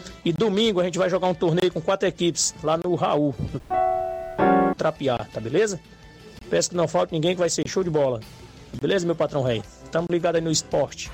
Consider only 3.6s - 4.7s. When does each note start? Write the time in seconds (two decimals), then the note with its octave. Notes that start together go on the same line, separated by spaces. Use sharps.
3.70 F#4 E5
4.38 F3 G3 C#4 F4 F#4 A#4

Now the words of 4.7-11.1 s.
Trapiá, tá beleza? Peço que não falte ninguém que vai ser show de bola. Beleza, meu patrão rei? Tamo ligado aí no esporte.